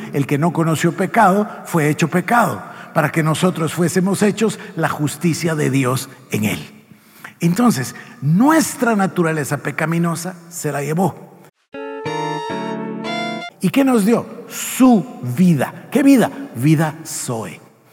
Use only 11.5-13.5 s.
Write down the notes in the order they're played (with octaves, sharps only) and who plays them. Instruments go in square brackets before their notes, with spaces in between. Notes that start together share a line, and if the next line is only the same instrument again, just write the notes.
[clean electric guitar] C#4 [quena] A4
[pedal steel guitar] D#3 D4 F4 [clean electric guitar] A#4 [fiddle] A#5
[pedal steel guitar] D3 A3 [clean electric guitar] F#3 C#4 E4
[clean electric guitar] F3 B3 E4 [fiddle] F5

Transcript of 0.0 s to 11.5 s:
El que no conoció pecado fue hecho pecado para que nosotros fuésemos hechos la justicia de Dios en él. Entonces, nuestra naturaleza pecaminosa se la llevó.